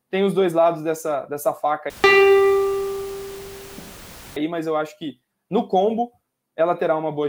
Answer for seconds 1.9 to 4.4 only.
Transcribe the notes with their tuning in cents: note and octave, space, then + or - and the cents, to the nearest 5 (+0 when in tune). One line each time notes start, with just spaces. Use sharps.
G4 +5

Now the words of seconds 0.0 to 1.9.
Tem os dois lados dessa, dessa faca